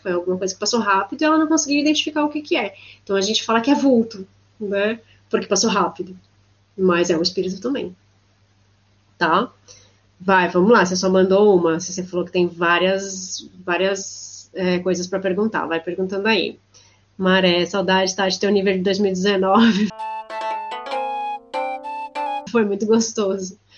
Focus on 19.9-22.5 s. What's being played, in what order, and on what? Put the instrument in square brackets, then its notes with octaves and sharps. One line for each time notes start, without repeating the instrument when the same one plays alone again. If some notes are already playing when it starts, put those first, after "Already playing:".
Already playing: [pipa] A3
[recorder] A5
[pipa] A3 [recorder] A5
[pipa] A3
G#3
A3 B3
C#4
[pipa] A#3 C4 [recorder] G#5
[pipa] C4 D4 [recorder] G5
[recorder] A5
[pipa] C4 D4 [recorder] A5
[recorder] G#5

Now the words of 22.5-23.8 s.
Foi muito gostoso.